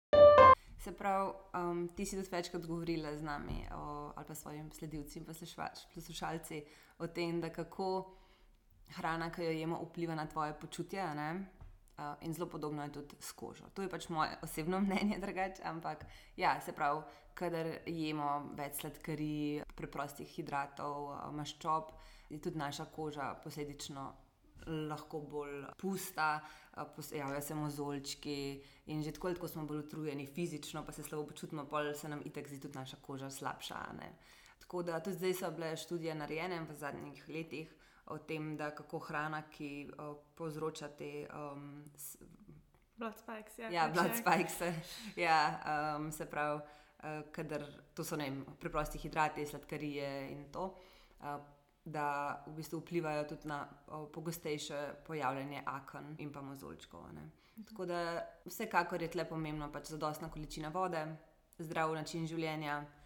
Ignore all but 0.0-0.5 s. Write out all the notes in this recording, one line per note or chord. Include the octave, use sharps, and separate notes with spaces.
D5
C5